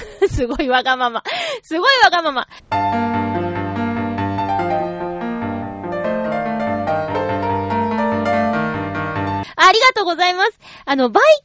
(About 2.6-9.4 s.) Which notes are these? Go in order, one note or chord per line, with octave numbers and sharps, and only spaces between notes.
G2 F5 A5
A#3
G2
F3
G2
A#3
G2
G2
G2 A5
G5
F3 F5
D#5 G5
F3
F3
A#3
G2
G2
F3
D5
A3 C5 D#5
D#3 D#5
D5 F5
A3
D5 F5
G2
D#3 D#5 G5
G2 A#4
A4 C5
G2
A#4
G2
A3 A#4
A3
A#4 D5
G2
D5 F5
A3
D#3
G2
D#3
G2
A5